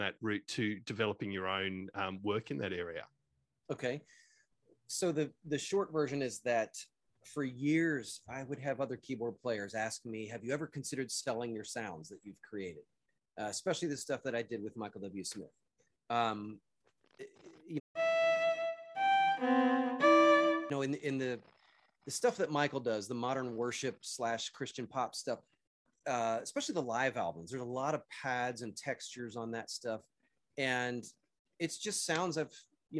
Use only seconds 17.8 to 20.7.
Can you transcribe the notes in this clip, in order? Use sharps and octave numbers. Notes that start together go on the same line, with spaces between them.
E5
G5
B3 C4
E4 D5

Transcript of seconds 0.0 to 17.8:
that route to developing your own um, work in that area. Okay, so the the short version is that for years, I would have other keyboard players ask me, Have you ever considered selling your sounds that you've created? Uh, especially the stuff that I did with Michael W. Smith. Um, you